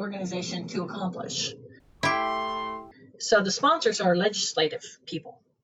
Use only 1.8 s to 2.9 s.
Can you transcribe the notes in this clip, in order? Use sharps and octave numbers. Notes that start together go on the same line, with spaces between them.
A2 A3 E4 G4 C6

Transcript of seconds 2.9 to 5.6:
so the sponsors are legislative people.